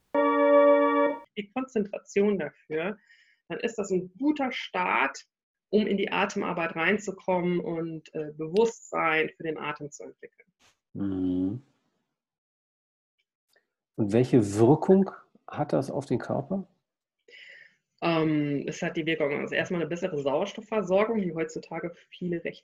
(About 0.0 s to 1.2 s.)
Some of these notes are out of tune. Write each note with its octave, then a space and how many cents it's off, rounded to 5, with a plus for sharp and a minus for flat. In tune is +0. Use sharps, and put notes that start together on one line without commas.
D4 -35 A#4 +0 D5 -40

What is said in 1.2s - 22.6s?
die Konzentration dafür, dann ist das ein guter Start, um in die Atemarbeit reinzukommen und äh, Bewusstsein für den Atem zu entwickeln. Mhm. Und welche Wirkung hat das auf den Körper? Ähm, es hat die Wirkung, also erstmal eine bessere Sauerstoffversorgung, die heutzutage für viele recht